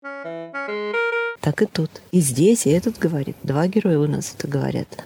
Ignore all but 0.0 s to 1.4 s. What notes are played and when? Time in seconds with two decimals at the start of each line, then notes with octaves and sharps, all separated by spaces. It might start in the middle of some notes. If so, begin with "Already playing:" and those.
0.04 C#4
0.24 E3
0.54 C#4
0.68 G#3
0.93 A#4
1.12 A#4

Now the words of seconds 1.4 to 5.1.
Так и тут. И здесь, и этот говорит. Два героя у нас это говорят.